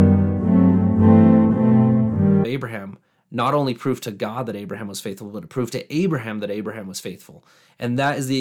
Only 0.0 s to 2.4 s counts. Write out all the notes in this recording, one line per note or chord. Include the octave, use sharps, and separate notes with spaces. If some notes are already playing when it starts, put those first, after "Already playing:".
Already playing: F#2 D#3 G3 B3
G2 F#3 A3 C4
G2 E3 A3 C4
B2 A3 C4
G2 D#3 G3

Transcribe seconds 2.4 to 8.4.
Abraham not only proved to God that Abraham was faithful, but it proved to Abraham that Abraham was faithful. And that is the